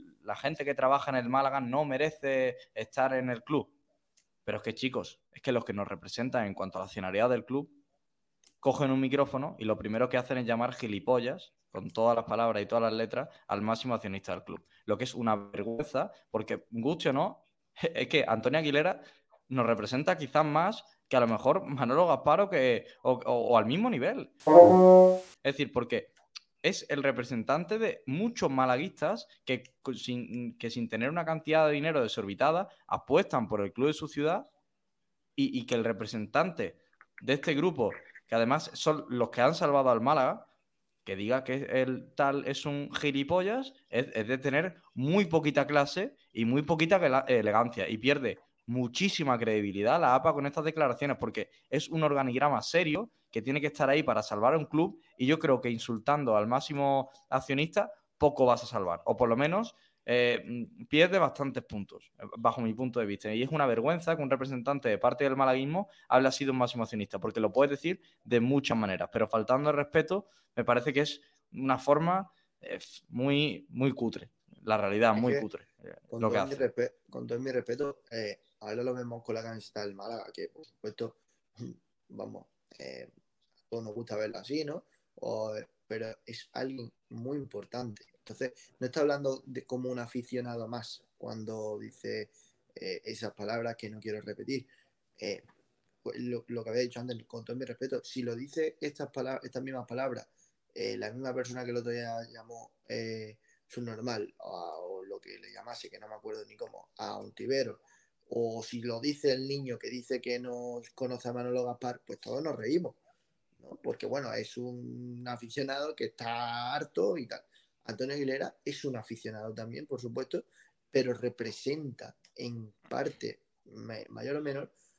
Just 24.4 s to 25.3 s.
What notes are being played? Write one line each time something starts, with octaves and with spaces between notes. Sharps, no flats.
D#3
F3
G#2
F#3